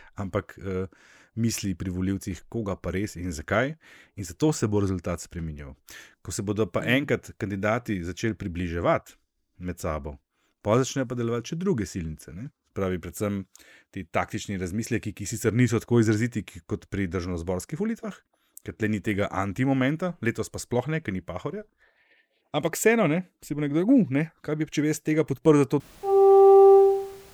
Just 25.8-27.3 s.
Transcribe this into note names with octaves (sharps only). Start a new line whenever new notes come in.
G4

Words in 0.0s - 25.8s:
ampak uh, misli pri voljivcih, koga pa res in zakaj. In zato se bo rezultat spremenil. Ko se bodo pa enkrat kandidati začeli približevati med sabo, pa začnejo pa delovati še druge silnice. Ne? Pravi, predvsem ti taktični razmisleki, ki sicer niso tako izraziti kot pri državno-zborskih volitvah, ker tle ni tega antimomenta, letos pa sploh ne, ker ni pahorja. Ampak vseeno, ne, si bo nekdo rekel, ne, kaj bi če veš tega podprl, zato